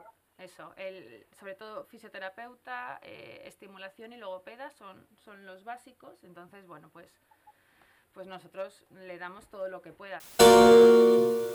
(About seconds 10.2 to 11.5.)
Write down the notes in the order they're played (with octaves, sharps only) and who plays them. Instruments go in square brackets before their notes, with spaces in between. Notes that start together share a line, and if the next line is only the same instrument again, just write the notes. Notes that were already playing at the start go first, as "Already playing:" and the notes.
[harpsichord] A#3 F4 F#4 A#4 D5 D6